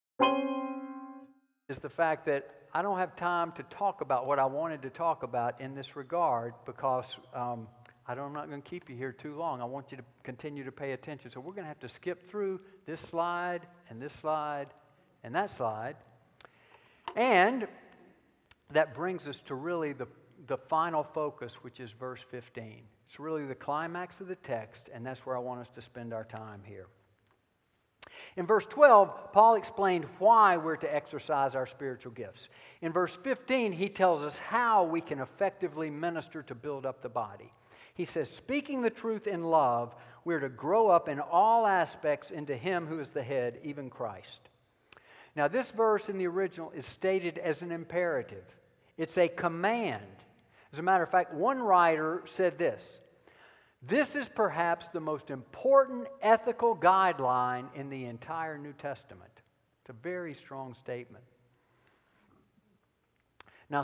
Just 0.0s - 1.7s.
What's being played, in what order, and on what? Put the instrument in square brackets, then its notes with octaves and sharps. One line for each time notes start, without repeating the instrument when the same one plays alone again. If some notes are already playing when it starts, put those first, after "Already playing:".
[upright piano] C4 C#4 G5 C6 D#7 G7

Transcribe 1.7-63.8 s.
is the fact that I don't have time to talk about what I wanted to talk about in this regard because um, I am not going to keep you here too long. I want you to continue to pay attention. So we're going to have to skip through this slide and this slide and that slide. And that brings us to really the the final focus, which is verse 15. It's really the climax of the text, and that's where I want us to spend our time here. In verse 12, Paul explained why we're to exercise our spiritual gifts. In verse 15, he tells us how we can effectively minister to build up the body. He says, Speaking the truth in love, we're to grow up in all aspects into Him who is the head, even Christ. Now, this verse in the original is stated as an imperative, it's a command. As a matter of fact, one writer said this This is perhaps the most important ethical guideline in the entire New Testament. It's a very strong statement. Now,